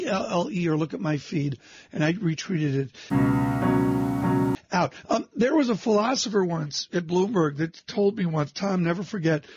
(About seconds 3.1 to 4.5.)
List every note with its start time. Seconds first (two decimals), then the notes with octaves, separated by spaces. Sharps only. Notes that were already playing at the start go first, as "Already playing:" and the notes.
Already playing: C#2 B2 F#3 C#4
3.62 C#2 B2 F#3 C#4
4.22 C#2 B2 F#3 C#4